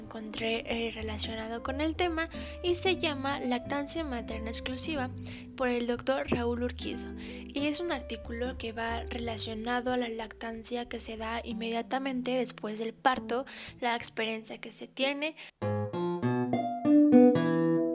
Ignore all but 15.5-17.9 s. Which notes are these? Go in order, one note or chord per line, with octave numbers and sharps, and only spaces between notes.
G#2
F3
B2
F5
D4
B3
E3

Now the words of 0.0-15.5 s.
encontré eh, relacionado con el tema y se llama Lactancia materna exclusiva por el doctor Raúl Urquizo. Y es un artículo que va relacionado a la lactancia que se da inmediatamente después del parto, la experiencia que se tiene